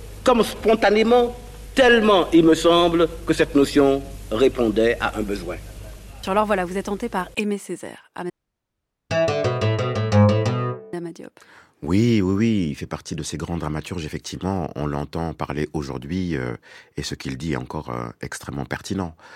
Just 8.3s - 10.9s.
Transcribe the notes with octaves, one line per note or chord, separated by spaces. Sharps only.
E3
D3
B2
A2
B2
A2
G#2
A2
B2